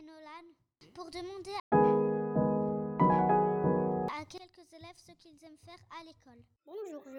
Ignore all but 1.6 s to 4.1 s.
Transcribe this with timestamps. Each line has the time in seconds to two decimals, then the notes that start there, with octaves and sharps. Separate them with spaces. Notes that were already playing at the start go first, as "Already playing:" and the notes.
1.72 D#3 G#3 B3 G#4 G#5
2.35 D#3 G#3 B3
3.00 D#3 F#3 B3 B5
3.10 G#5
3.19 F#5
3.29 G#4 G#5
3.63 D#3 F#3 B3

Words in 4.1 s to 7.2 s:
à quelques élèves ce qu'ils aiment faire à l'école. Bonjour, je